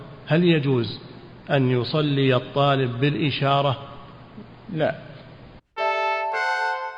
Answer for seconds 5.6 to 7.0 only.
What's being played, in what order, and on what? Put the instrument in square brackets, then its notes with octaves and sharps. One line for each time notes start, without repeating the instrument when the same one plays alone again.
[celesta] G4 D5 E5 [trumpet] A4 [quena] A5
[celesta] A4 F6 C7 [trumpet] C5 [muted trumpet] F#5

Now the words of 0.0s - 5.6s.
هل يجوز أن يصلي الطالب بالإشارة؟ لا.